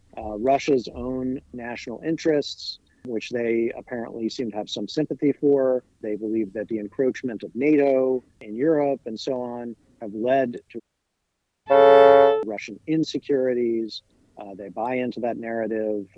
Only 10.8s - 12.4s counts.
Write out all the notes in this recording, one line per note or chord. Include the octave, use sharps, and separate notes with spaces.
C#3 A4